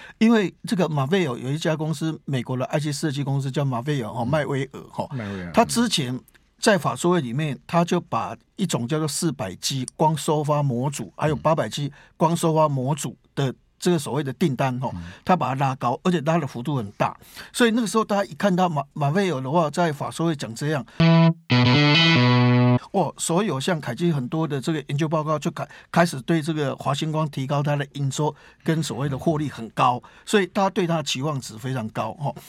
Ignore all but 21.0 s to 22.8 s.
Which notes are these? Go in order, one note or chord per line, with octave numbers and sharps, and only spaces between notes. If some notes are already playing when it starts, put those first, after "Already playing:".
Already playing: E3
B2
B2
D3
E3
B2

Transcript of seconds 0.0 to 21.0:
因为这个马菲尔有一家公司，美国的 IC 设计公司叫马威尔哈，麦威尔哈，他之前 在法说会里面，他就把一种叫做四百 G 光收发模组，还有八百 G 光收发模组的。这个所谓的订单哦，他把它拉高，而且拉的幅度很大，所以那个时候大家一看到马马威尔的话，在法说会讲这样，